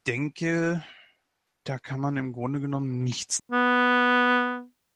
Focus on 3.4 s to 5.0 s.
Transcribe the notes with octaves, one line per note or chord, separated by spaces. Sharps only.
B3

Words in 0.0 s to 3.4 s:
denke, da kann man im Grunde genommen nichts